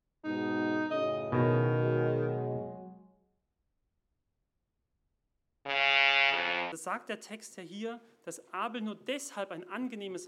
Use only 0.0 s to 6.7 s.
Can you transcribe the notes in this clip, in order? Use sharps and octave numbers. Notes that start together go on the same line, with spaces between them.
G#2 B2 G#3 D#4
F#2 A2 C#3 D#5
B2 D#3
F#3 G#3 F#4
C#3
F2